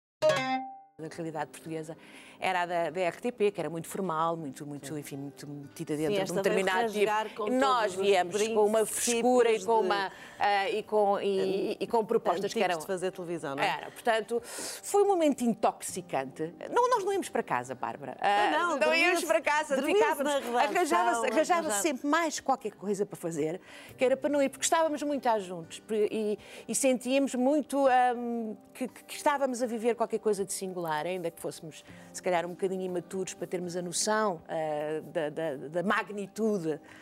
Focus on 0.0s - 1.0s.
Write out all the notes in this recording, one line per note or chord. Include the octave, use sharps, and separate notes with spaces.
D#4
F#3
C4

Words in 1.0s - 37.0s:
da realidade portuguesa era a da, da RTP, que era muito formal, muito, muito, enfim, muito metida dentro Sim, de um determinado tipo. Nós viemos com uma frescura e com, de- uma, ah, e com, e, e com propostas que eram. de fazer televisão, não é? Era, portanto, foi um momento intoxicante. Não, nós não íamos para casa, Bárbara. Ah, não, não dormia-se- íamos para casa, ficávamos. Arranjava-se arranjava sempre mais qualquer coisa para fazer, que era para não ir, porque estávamos muito à juntos e, e sentíamos muito ahm, que, que estávamos a viver qualquer coisa de singular, ainda que fôssemos, se calhar, um bocadinho imaturos para termos a noção ah, da, da- da magnitude